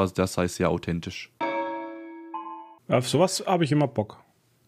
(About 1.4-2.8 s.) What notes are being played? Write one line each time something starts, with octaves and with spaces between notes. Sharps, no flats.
C#4 E4 C#5 A#5
A5 C6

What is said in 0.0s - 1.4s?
Also der sei sehr authentisch.